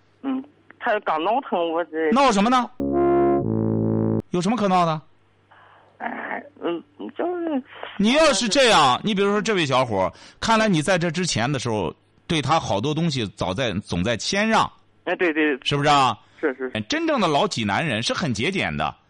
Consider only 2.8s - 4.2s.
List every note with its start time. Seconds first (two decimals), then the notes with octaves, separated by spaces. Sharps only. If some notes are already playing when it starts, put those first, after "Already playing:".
Already playing: C#2 C#3
2.90 F4
3.40 A1 A2